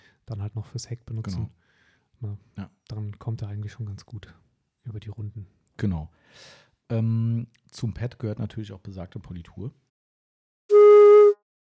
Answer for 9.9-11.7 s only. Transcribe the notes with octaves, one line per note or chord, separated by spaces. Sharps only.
G#4